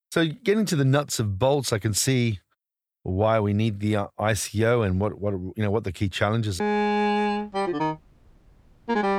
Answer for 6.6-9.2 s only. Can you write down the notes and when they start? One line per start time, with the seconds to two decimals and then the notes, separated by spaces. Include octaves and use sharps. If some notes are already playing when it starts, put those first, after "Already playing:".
Already playing: G#3
7.54 G3
7.67 F3
7.73 D3
7.80 D#3
8.89 A#3
8.95 G#3
9.03 G3